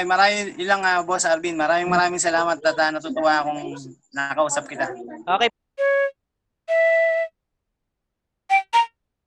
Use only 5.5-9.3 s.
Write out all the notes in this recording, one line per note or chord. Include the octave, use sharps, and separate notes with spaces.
C#5
E5
G5
A#5